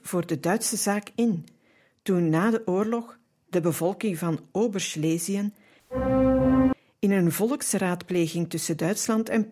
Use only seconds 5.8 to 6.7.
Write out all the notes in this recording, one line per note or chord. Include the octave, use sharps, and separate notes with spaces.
C2 A#2 C4
E2 C#3 C4